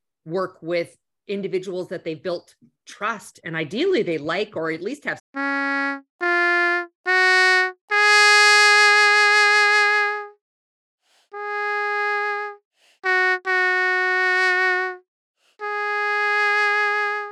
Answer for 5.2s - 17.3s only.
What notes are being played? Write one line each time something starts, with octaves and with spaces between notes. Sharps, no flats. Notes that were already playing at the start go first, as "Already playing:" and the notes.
C#4
F4
F#4
G#4
G#4
F#4
F#4
G#4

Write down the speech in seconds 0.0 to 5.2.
work with individuals that they built trust and ideally they like or at least have